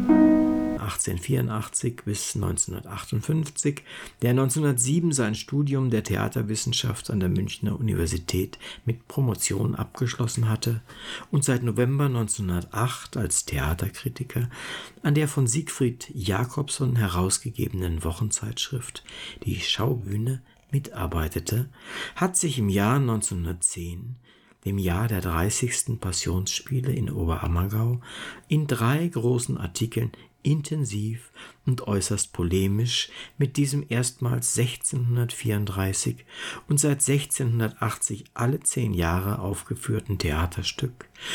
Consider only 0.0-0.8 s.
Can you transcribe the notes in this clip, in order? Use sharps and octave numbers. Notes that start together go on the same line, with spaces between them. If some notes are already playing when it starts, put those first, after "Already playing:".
Already playing: G3 B3
D#4